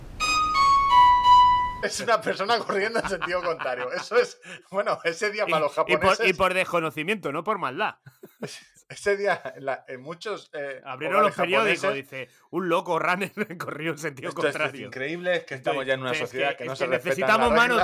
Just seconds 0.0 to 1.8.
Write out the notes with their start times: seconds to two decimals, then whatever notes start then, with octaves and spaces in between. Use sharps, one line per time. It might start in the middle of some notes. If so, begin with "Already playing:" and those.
0.20 D#6
0.55 C#6
0.90 B5
1.24 B5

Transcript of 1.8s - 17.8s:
Es una persona corriendo en sentido contrario. Eso es. Bueno, ese día Y, para los y japoneses. por, y por desconocimiento, no por maldad. Ese día en, la- en muchos. eh, Abrieron los periódicos, japoneses, dice, un loco runner corrió en sentido Esto es contrario. increíble, es que estamos ya en una Es sociedad que, es no se que necesitamos las mano